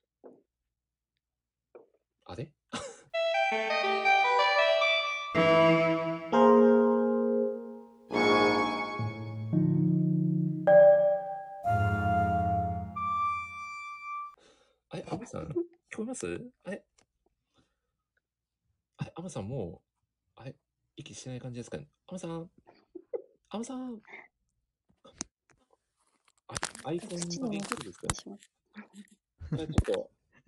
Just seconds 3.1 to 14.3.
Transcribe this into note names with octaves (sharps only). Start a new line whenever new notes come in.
E5
G5
A3
D#5
G4
G5
B4
D5
E5
D6
E3
A#3 G#4 A#4 C5
A#1 G#2 G#5 C#6
A2
D3 F3 D#4
D5 G5
F2 G#2 F5
D6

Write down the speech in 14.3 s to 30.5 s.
あれアムさん聞こえます？あれ？あれ、アムさんもう、あれ、息してない感じですかね？アムさん？アムさん？あアイコンが土に元戻っ気ですかてしまっあれちょっと、